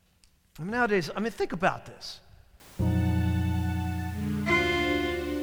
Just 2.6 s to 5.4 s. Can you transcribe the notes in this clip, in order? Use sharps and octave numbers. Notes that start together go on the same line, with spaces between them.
F2 A#2 F3 F#3 D#4 F#5 A5
D3 G#3
D2 D4 F4 F#4 C5 F#6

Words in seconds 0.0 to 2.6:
I mean, nowadays, I mean, think about this.